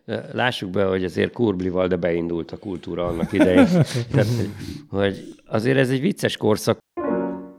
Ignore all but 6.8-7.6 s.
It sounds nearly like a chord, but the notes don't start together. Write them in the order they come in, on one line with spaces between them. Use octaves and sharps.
F4 D4 C#4 A#3 F#3